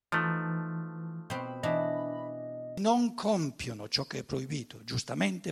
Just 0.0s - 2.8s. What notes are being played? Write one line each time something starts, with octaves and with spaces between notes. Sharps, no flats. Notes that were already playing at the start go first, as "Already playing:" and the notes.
E3 F3 A3 D#4
B2 C4 B5
B2 E3 D4 D#5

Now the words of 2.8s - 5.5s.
non compiono ciò che è proibito, giustamente